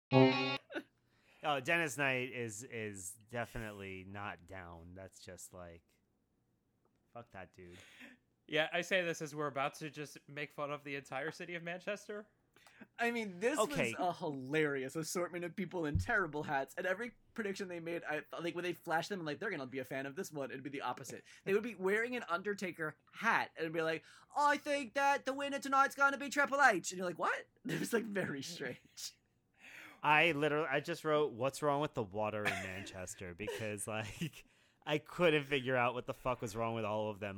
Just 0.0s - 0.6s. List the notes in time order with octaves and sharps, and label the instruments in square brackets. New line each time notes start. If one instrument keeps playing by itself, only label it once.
[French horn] C3 [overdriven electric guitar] C#4
[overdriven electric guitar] C4
C#4